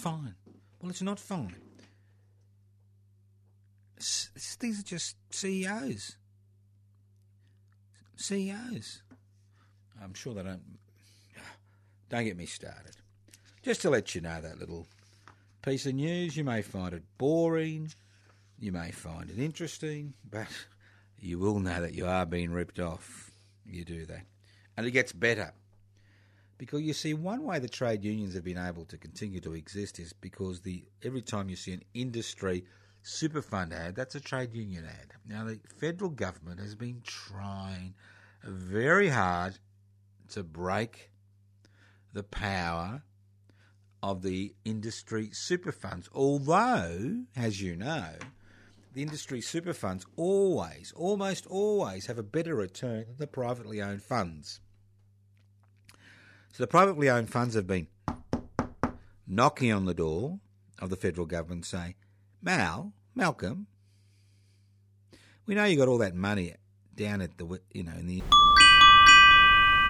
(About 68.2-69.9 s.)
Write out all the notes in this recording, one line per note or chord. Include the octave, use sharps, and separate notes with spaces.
D6
G6 B6 D#7 F#7
D6
G6 B6 D#7 F#7
D6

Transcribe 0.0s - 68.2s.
fine. Well, it's not fine. S- These are just CEOs. CEOs. I'm sure they don't. Don't get me started. Just to let you know that little piece of news, you may find it boring, you may find it interesting, but you will know that you are being ripped off. You do that. And it gets better. Because you see, one way the trade unions have been able to continue to exist is because the every time you see an industry super fund ad, that's a trade union ad. Now, the federal government has been trying very hard to break the power of the industry super funds. Although, as you know, the industry super funds always, almost always, have a better return than the privately owned funds. So the privately owned funds have been knocking on the door of the federal government saying, Mal, Malcolm, we know you got all that money down at the, you know, in the